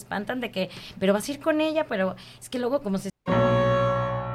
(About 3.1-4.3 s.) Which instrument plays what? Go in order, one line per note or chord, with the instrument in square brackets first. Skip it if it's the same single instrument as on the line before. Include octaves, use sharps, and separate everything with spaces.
[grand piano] B1 A#2 F#3 [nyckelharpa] C#5